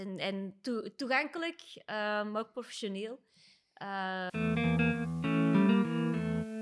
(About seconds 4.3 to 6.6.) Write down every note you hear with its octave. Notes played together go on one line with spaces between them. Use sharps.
E2 A3
A#3
E2
A#3
E2
E3 A3 C#4
G3
A#3
E3
E2 A3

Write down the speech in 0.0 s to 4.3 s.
en to toegankelijk, maar ook professioneel.